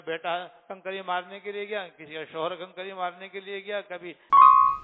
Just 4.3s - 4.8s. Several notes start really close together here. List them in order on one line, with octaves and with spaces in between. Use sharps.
C#6 C6 D#6